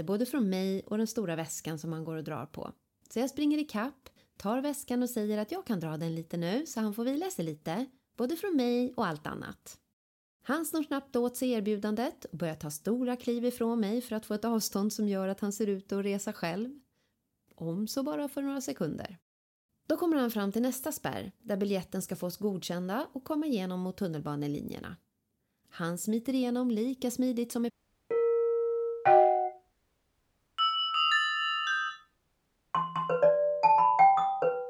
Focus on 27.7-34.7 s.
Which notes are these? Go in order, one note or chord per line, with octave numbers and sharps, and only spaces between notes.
A#4
F#4 D#5 F#5 G5
E6
D#6
A6
G6
C6
C6
B4
D5
A5
B5
G5
D#6
B4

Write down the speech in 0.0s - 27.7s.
både från mig och den stora väskan som han går och drar på. Så jag springer i kapp, tar väskan och säger att jag kan dra den lite nu så han får vila sig lite både från mig och allt annat. Han snor snabbt åt sig erbjudandet och börjar ta stora kliv ifrån mig för att få ett avstånd som gör att han ser ut att resa själv. Om så bara för några sekunder. Då kommer han fram till nästa spärr där biljetten ska fås godkända och komma igenom mot tunnelbanelinjerna. Han smiter igenom lika smidigt som i